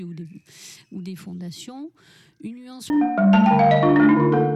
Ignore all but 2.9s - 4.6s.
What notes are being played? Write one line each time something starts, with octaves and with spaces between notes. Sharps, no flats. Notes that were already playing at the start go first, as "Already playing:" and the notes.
Already playing: D4
A#3
G3
A3 A5
G5
D3
F5
D3 D#5
D4 F4
D4
A3
D#4
D3 F4
A#3 A4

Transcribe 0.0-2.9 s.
ou des fondations. Une nuance